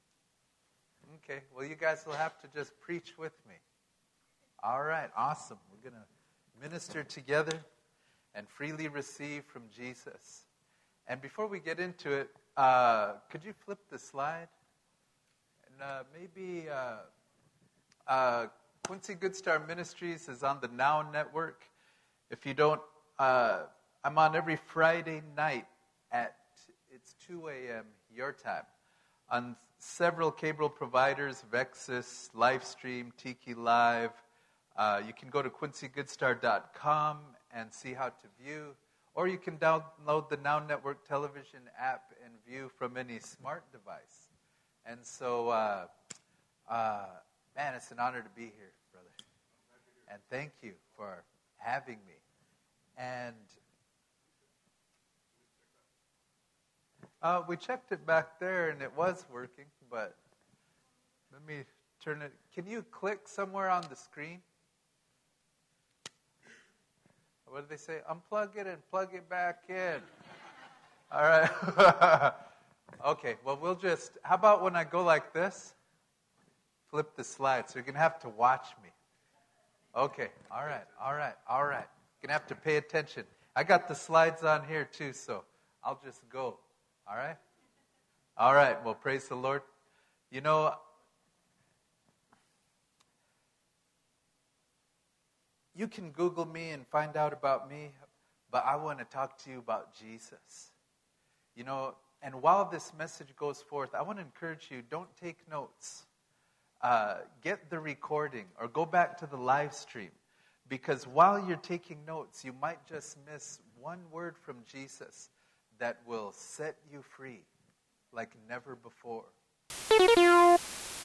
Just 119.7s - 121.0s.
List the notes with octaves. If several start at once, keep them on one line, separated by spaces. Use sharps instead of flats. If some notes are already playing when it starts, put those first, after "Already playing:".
A4
F#4
A#4
F4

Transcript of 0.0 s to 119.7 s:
Okay, well, you guys will have to just preach with me. All right, awesome. We're going to minister together and freely receive from Jesus. And before we get into it, uh, could you flip the slide? And uh, maybe uh, uh Quincy Goodstar Ministries is on the Now Network. If you don't, uh, I'm on every Friday night at it's 2 a.m. your time on several cable providers, Vexus, Livestream, Tiki Live. Uh, you can go to quincyGoodstar.com and see how to view, or you can download the Now Network television app and view from any smart device. And so, uh, uh, man, it's an honor to be here, brother. And thank you for having me. And Uh, we checked it back there and it was working, but let me turn it. Can you click somewhere on the screen? What do they say? Unplug it and plug it back in. All right. okay, well, we'll just. How about when I go like this? Flip the slide. So you're going to have to watch me. Okay, all right, all right, all right. You're going to have to pay attention. I got the slides on here too, so I'll just go. All right? All right. Well, praise the Lord. You know, you can Google me and find out about me, but I want to talk to you about Jesus. You know, and while this message goes forth, I want to encourage you don't take notes. Uh, get the recording or go back to the live stream. Because while you're taking notes, you might just miss one word from Jesus that will set you free like never before.